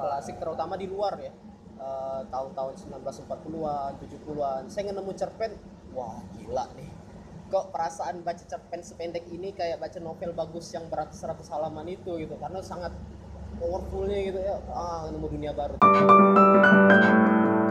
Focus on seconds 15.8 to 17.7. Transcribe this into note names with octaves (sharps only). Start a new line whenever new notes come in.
G2 D6
G2
D6
G3
G3 E6
G3
F#6
G2
A2 G6
A2
A2
A2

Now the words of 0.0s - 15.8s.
klasik terutama di luar ya. Eh, tahun-tahun 1940-an 70-an saya nemu cerpen. Wah gila nih. Kok perasaan baca cerpen sependek ini kayak baca novel bagus yang beratus-ratus halaman itu gitu. Karena sangat powerfulnya gitu ya. Ah nemu dunia baru.